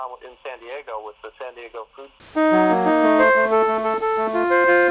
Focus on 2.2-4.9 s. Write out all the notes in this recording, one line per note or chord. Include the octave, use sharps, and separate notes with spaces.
D#4
F#3
A#3
D#4
A3
C5
A3
A4
A3
A4
A4
A3
F4
C5
F4